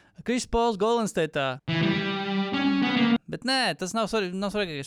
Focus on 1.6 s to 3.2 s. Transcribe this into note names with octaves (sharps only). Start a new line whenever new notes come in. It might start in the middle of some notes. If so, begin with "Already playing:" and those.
E3
G3
C#4
B3
A#3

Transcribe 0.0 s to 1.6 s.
Kris Pols Golensteitā.